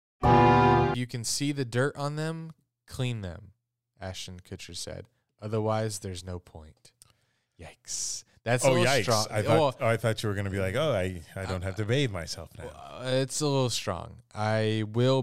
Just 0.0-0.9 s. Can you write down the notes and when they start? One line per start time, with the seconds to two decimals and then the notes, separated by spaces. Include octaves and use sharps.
0.23 D2 A#2 E3 B3 F4 G4 D5 G#5